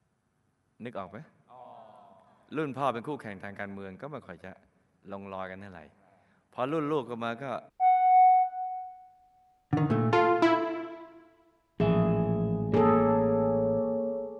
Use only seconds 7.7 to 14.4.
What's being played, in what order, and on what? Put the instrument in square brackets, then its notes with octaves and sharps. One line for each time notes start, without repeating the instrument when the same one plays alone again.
[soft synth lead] F#5
[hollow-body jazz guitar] D3 D#3
A#2 A3
[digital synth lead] F4 [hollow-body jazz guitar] A4
[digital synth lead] E4
[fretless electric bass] A1 A#2 [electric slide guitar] F3 E5 [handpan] G#4
[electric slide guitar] A#3 [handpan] G#4 A4 [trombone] C#5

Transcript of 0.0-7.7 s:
นึกออกไหมรุ่นพ่อเป็นคู่แข่งทางการเมืองก็ไม่ค่อยจะลงรอยกันเท่าไหร่พอรุ่นลูกก็มาก็